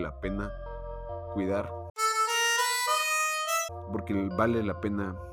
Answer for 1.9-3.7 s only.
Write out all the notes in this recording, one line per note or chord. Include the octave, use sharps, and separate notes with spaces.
A4
A4
A#4
B4
D#5
E5